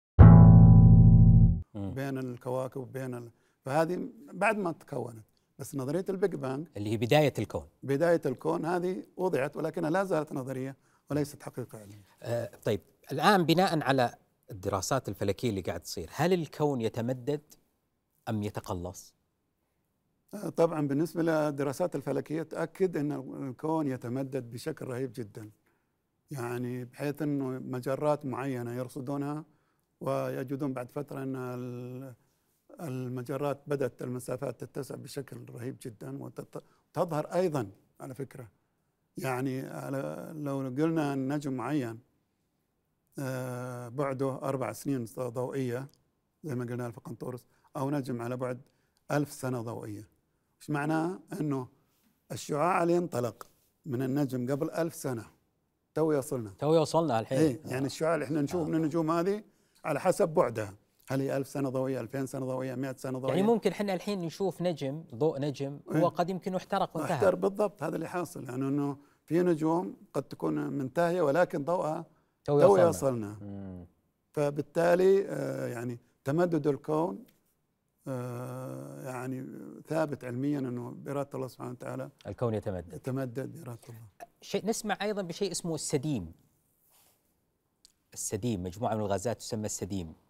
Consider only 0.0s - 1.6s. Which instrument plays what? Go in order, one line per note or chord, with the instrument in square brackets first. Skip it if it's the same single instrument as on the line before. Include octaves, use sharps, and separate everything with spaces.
[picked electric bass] E1 E2 A2 E3